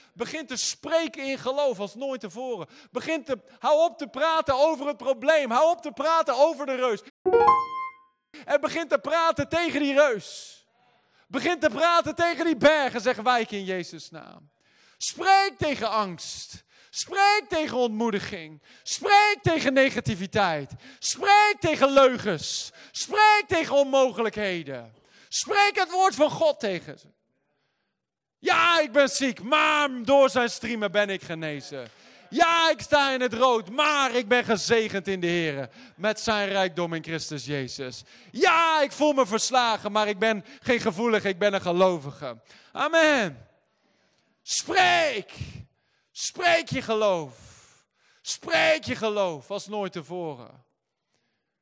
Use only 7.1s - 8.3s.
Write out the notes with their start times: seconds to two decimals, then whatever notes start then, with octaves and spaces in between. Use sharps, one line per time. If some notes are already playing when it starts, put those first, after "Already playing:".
7.26 F#4
7.33 A#4
7.40 G#5
7.47 C6